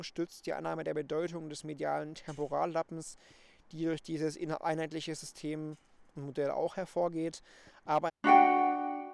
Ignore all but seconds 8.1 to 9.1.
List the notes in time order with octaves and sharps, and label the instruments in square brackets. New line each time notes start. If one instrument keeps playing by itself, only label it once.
[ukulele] D4 F#4 F#5 G5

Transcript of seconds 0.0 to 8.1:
stützt die Annahme der Bedeutung des medialen Temporallappens, die durch dieses einheitliche Systemmodell auch hervorgeht. Aber